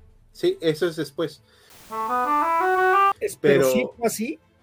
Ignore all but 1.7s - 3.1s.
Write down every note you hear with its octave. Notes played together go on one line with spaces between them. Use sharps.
A3
B3
D4
E4
F#4
F#4
G4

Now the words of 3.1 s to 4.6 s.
Pero, sí fue así.